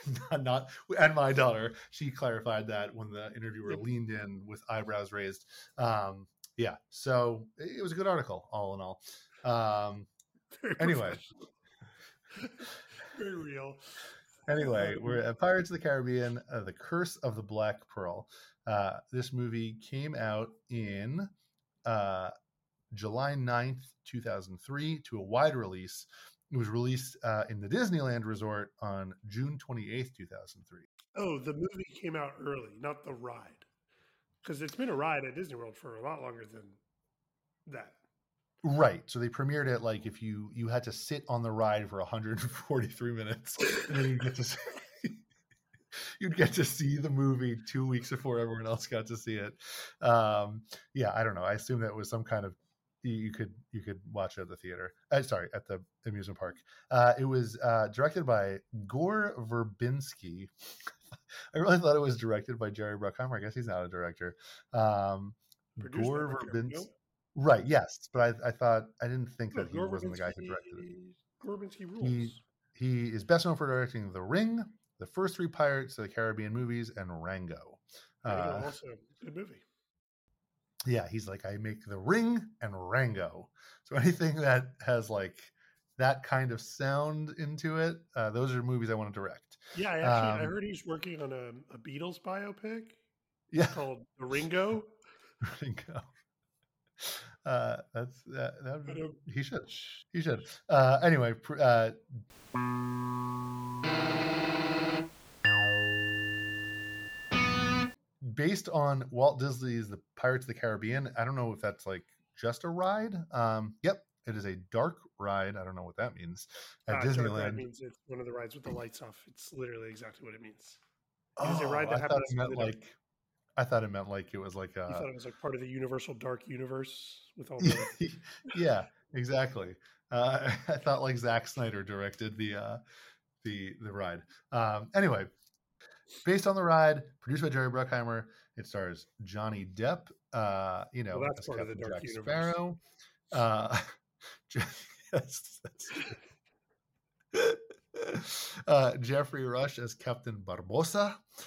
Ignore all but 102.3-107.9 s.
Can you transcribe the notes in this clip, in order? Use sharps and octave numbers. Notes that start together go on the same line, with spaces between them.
B2
D#3 E3
G#2 A6 F7
A#1 E2 G2 B3